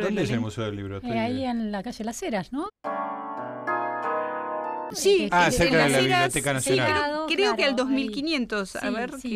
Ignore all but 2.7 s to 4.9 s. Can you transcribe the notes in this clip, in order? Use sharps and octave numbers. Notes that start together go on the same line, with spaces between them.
D3 G3 A3 C#4
B2
D#4 F4 G#4 G#5
D#3 G#3 B4 D#5
A5